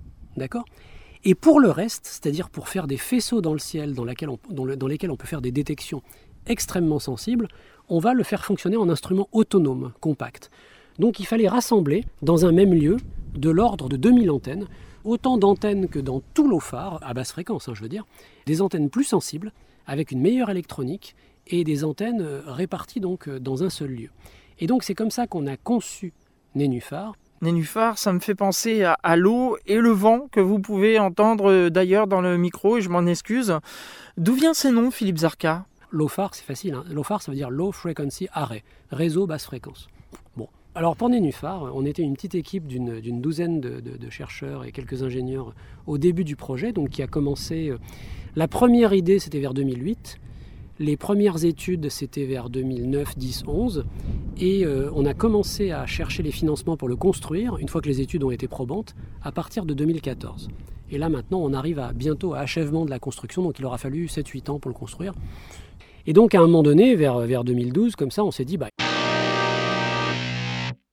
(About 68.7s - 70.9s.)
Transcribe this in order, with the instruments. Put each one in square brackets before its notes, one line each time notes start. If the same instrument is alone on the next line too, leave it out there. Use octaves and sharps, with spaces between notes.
[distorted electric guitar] B1 [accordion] A#2 D#4 G4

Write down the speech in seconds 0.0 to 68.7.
D'accord? Et pour le reste, c'est-à-dire pour faire des faisceaux dans le ciel dans, lesquels on peut faire des détections extrêmement sensibles, on va le faire fonctionner en instrument autonome, compact. Donc il fallait rassembler dans un même lieu de l'ordre de 2000 antennes, autant d'antennes que dans tout l'OFAR, à basse fréquence hein, je veux dire, des antennes plus sensibles, avec une meilleure électronique, et des antennes euh, réparties donc euh, dans un seul lieu. Et donc c'est comme ça qu'on a conçu Nénuphar. Nénuphar, ça me fait penser à, l'eau et le vent que vous pouvez entendre euh, d'ailleurs dans le micro, et je m'en excuse. D'où vient ces noms, Philippe Zarka? L'OFAR, c'est facile. Hein. L'OFAR, ça veut dire Low Frequency Array, réseau basse fréquence. Bon. Alors pour Nénuphar, on était une petite équipe d'une douzaine de, chercheurs et quelques ingénieurs au début du projet, donc qui a commencé. Euh, la première idée, c'était vers 2008. Les premières études, c'était vers 2009, 10, 11. Et euh, on a commencé à chercher les financements pour le construire, une fois que les études ont été probantes, à partir de 2014. Et là maintenant, on arrive à, bientôt à achèvement de la construction, donc il aura fallu 7-8 ans pour le construire. Et donc à un moment donné, vers, vers 2012, comme ça, on s'est dit, bah,